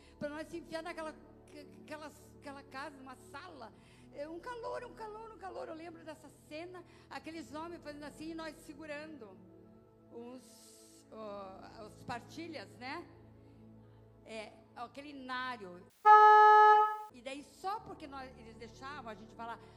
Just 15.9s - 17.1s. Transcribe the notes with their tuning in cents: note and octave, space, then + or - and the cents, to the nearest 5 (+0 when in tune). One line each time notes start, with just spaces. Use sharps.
G#4 +40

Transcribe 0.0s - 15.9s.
para nós se enfiar naquela aquelas aquela casa, uma sala, é, um calor, um calor, um calor. Eu lembro dessa cena, aqueles homens fazendo assim e nós segurando os, os partilhas, né? É, aquele nário.